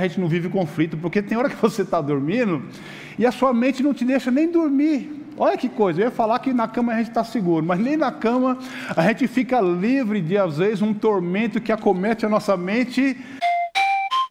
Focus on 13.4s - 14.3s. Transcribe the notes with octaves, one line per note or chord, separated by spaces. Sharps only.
F5
G5
C6